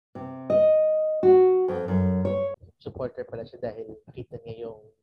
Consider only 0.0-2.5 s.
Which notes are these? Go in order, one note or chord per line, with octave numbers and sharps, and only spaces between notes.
C3
D#5
F#4
F2
F#2
C#5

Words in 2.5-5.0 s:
supporter pala siya dahil nakita niya yung